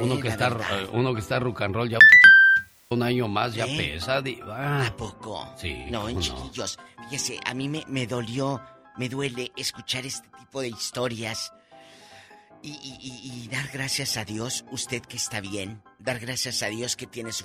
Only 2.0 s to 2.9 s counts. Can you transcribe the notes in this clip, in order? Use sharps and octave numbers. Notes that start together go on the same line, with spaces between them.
A6
B6
G6